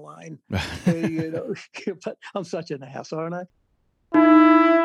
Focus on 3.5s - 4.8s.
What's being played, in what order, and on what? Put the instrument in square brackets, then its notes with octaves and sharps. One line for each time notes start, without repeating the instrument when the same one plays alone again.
[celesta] D#4 [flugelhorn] E4